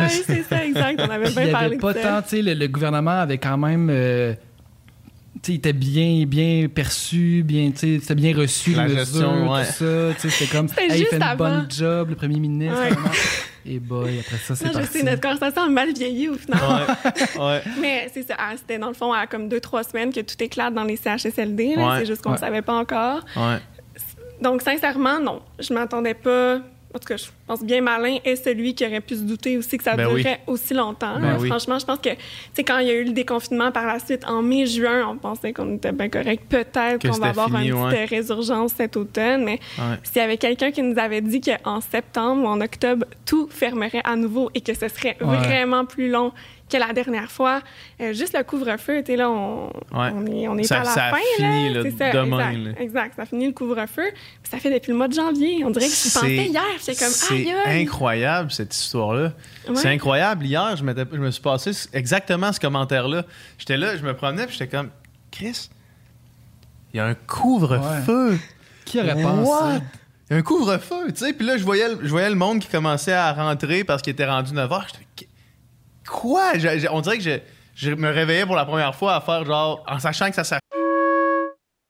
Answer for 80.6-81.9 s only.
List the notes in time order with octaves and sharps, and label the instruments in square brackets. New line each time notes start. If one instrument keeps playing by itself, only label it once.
[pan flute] E4 [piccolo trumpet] C#5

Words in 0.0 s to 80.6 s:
ouais, c'est ça, exact. On avait bien y parlé avait pas de tant, ça. tu sais, le, le gouvernement avait quand même. euh, il était bien, bien perçu, bien, c'était bien reçu, La gestion, ouais. tout ça. C'était comme, hey, il juste fait une bonne job, le premier ministre. Ouais. Et boy, après ça, c'est Non, je parti. sais, notre conversation a mal vieilli au final. Ouais, ouais. Mais c'est ça, ah, c'était dans le fond à comme deux, trois semaines que tout éclate dans les CHSLD. Ouais. C'est juste qu'on ne Ouais. savait pas encore. ouais. Donc, sincèrement, non. Je m'attendais pas. En tout cas, je pense bien malin est celui qui aurait pu se douter aussi que ça Ben durerait aussi longtemps. Ben oui. Franchement, je pense que, tu sais, quand il y a eu le déconfinement par la suite, en mai-juin, on pensait qu'on était bien correct. Peut-être qu'on va avoir fini, une ouais. petite résurgence cet automne, mais Ouais. s'il y avait quelqu'un qui nous avait dit qu'en septembre ou en octobre, tout fermerait à nouveau et que ce serait Ouais. vraiment plus long que la dernière fois, euh, juste le couvre-feu, tu sais, là, on, Ouais. on est, on est Ça- à la ça a fin, fini, là. C'est ça, demain, exact, là. exact. Ça finit le couvre-feu. Ça fait depuis le mois de janvier. On dirait que je C'est- pensais hier. J'étais comme, C'est incroyable, cette histoire-là. Ouais. C'est incroyable. Hier, je, je me suis passé exactement ce commentaire-là. J'étais là, je me promenais, puis j'étais comme, Chris, il y a un couvre-feu. Qui aurait What? pensé? Il y a un couvre-feu, tu sais. Puis là, je voyais, le- je voyais le monde qui commençait à rentrer parce qu'il était rendu 9 h. J'étais, quoi? On dirait que je, je me réveillais pour la première fois à faire genre, en sachant que ça, ça